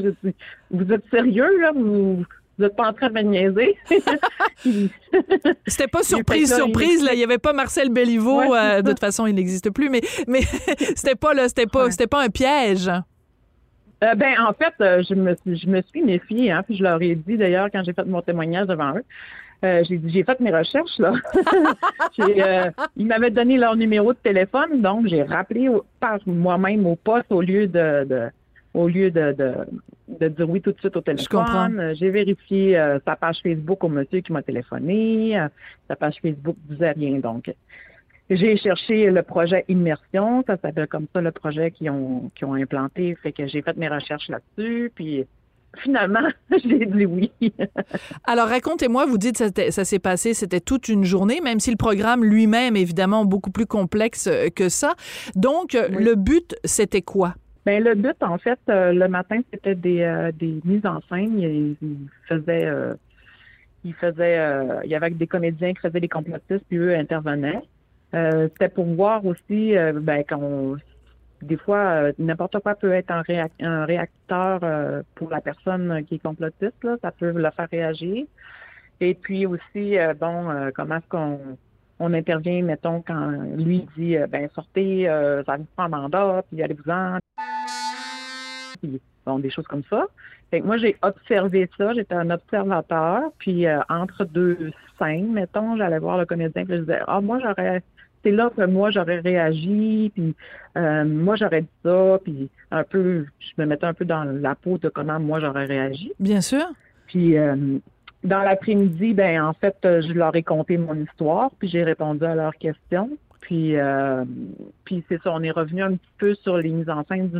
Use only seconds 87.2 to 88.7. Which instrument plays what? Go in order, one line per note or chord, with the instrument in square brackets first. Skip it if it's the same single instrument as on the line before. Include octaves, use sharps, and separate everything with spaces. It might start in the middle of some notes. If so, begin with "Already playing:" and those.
[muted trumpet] B3 [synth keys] A5
[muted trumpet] B3
C4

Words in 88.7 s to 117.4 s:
puis bon, des choses comme ça. Fait que moi, j'ai observé ça, j'étais un observateur, puis euh, entre deux scènes, mettons, j'allais voir le comédien, puis je disais, ah, moi, j'aurais, c'est là que moi, j'aurais réagi, puis euh, moi, j'aurais dit ça, puis un peu, je me mettais un peu dans la peau de comment moi, j'aurais réagi. Bien sûr. Puis euh, dans l'après-midi, ben en fait, je leur ai conté mon histoire, puis j'ai répondu à leurs questions. Puis, euh, puis c'est ça, on est revenu un petit peu sur les mises en scène du